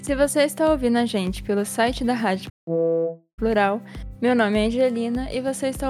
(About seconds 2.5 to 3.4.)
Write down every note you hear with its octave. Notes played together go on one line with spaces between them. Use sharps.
E3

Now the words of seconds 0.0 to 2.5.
se você está ouvindo a gente pelo site da Rádio